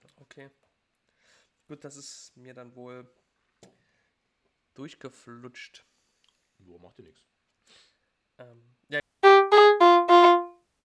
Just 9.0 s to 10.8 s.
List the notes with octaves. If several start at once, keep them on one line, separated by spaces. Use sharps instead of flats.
G4
G#4
F4
F4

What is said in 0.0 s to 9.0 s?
hat. Okay. Gut, das ist mir dann wohl durchgeflutscht. Jo, macht dir nichts. Ähm, ja,